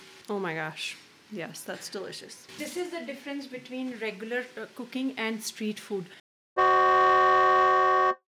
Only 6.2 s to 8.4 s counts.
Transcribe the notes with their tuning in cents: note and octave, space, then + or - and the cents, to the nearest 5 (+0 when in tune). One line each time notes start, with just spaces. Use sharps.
F#4 +15 C5 +0 D#5 -30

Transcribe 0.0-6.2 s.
Oh my gosh. Yes, that's delicious. This is the difference between regular uh, cooking and street food.